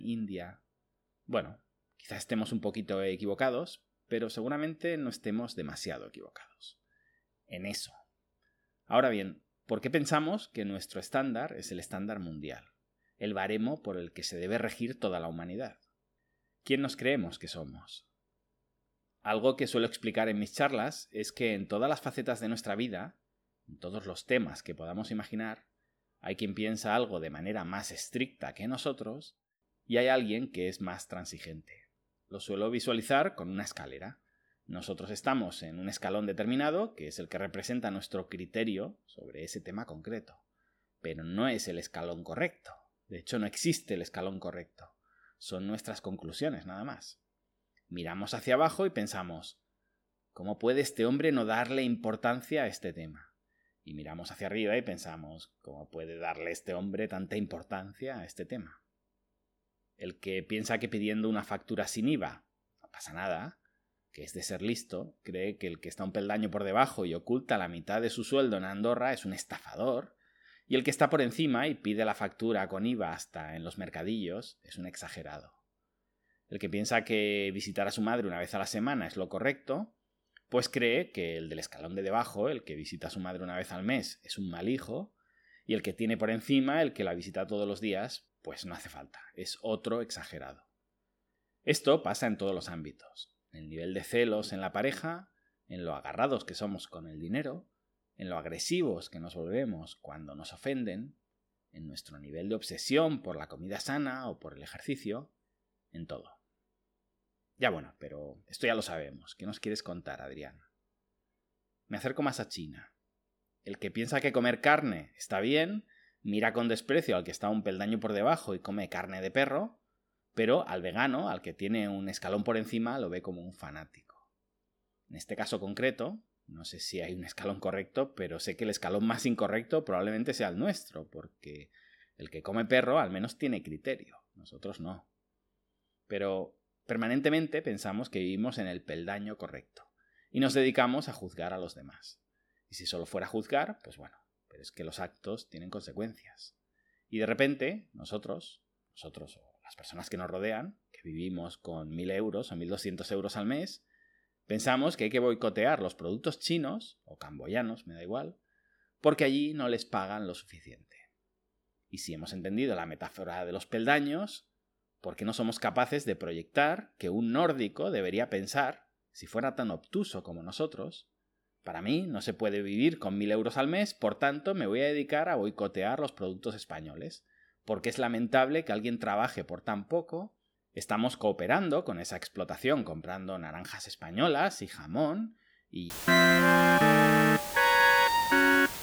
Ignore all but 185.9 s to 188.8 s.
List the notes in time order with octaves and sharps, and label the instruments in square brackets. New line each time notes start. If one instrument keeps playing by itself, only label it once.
[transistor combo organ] F3 C4 [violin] E5 B6
[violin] D5 G#5
[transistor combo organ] D#3 A3
[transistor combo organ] B4 C#5 G#5 [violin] A#5
[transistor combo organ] C#4 F#4